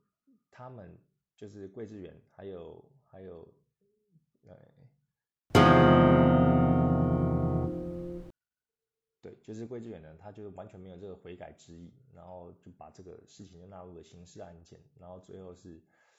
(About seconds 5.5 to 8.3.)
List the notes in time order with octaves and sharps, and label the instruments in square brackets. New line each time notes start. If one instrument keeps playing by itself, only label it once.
[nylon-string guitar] E2 C3 D#3 [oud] F3 G#3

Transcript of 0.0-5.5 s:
他们。就是桂志远，还有还有，呃，